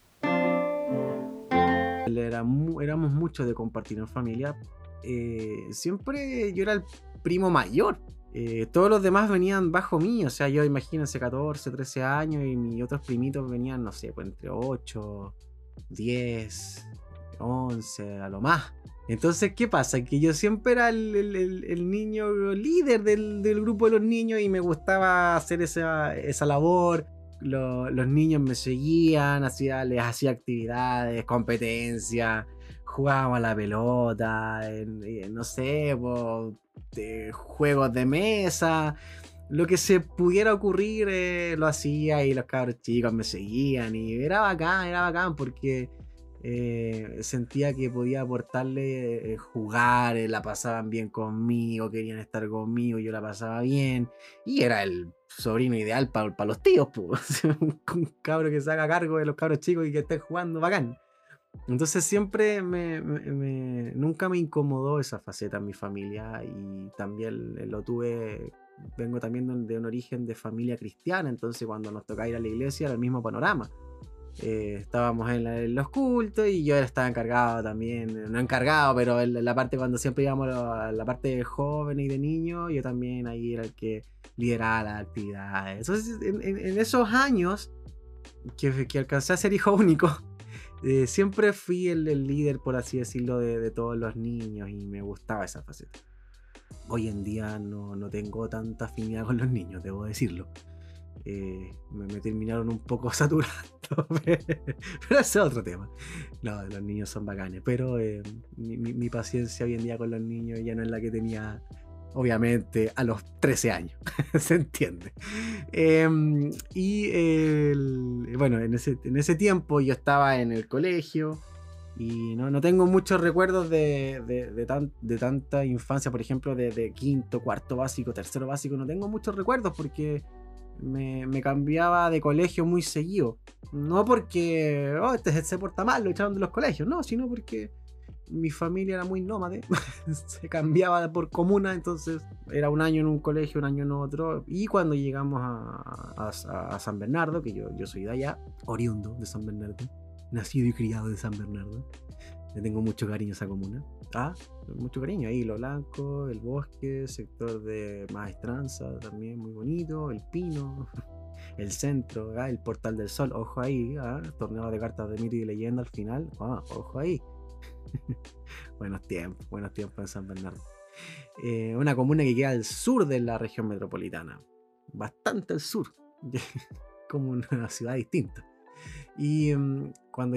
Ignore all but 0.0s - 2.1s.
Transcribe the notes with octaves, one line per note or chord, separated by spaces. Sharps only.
F3 C4 D4 F4
C3 A3 C4
F2 F3 A3 C4 F4
C4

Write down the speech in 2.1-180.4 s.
era éramos muchos de compartir en familia, eh, siempre yo era el primo mayor. Eh, todos los demás venían bajo mí, o sea, yo imagínense 14, 13 años y mis otros primitos venían, no sé, pues entre 8, 10, 11, a lo más. Entonces, ¿qué pasa? Que yo siempre era el, niño líder del, del, grupo de los niños y me gustaba hacer esa, esa labor los niños me seguían, hacía, les hacía actividades, competencias, jugábamos a la pelota, no sé, juegos de mesa, lo que se pudiera ocurrir eh, lo hacía y los cabros chicos me seguían y era bacán, era bacán porque eh, sentía que podía aportarle eh, jugar, la pasaban bien conmigo, querían estar conmigo, yo la pasaba bien y era el sobrino ideal para los tíos, un cabro que se haga cargo de los cabros chicos y que esté jugando bacán. Entonces siempre me, nunca me incomodó esa faceta en mi familia y también lo tuve, vengo también de un origen de familia cristiana, entonces cuando nos tocaba ir a la iglesia era el mismo panorama. Eh, estábamos en, los cultos y yo estaba encargado también, no encargado, pero en la parte cuando siempre íbamos a la parte de jóvenes y de niños, yo también ahí era el que lideraba las actividades. Entonces, en, esos años que, que, alcancé a ser hijo único, eh, siempre fui el, líder, por así decirlo, de, todos los niños y me gustaba esa faceta. Hoy en día no, no tengo tanta afinidad con los niños, debo decirlo. Eh, me, terminaron un poco saturando, pero ese es otro tema. No, los niños son bacanes, pero eh, mi, paciencia hoy en día con los niños ya no es la que tenía, obviamente, a los 13 años, se entiende. Em, y bueno, en ese, en ese tiempo yo estaba en el colegio. Y no, no tengo muchos recuerdos de, de, de, tanta infancia, por ejemplo, de, quinto, cuarto básico, tercero básico. No tengo muchos recuerdos porque me, cambiaba de colegio muy seguido. No porque, oh, este se porta mal, lo echaron de los colegios, no, sino porque mi familia era muy nómade, se cambiaba por comuna, entonces era un año en un colegio, un año en otro. Y cuando llegamos a, a, San Bernardo, que yo, yo soy de allá, oriundo de San Bernardo, nacido y criado de San Bernardo, tengo mucho cariño a esa comuna. Ah, mucho cariño. Ahí Lo Blanco, el bosque, sector de Maestranza también muy bonito, el Pino, el centro, ah, el Portal del Sol, ojo ahí, ah, torneo de cartas de mito y leyenda al final, ah, ojo ahí. buenos tiempos, buenos tiempos en San Bernardo. Eh, una comuna que queda al sur de la región metropolitana, bastante al sur. como una ciudad distinta. Y mm, cuando